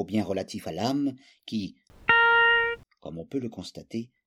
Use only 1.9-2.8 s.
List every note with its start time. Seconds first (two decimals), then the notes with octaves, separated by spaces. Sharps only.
2.09 A#4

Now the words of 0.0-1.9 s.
biens relatifs à l'âme, qui,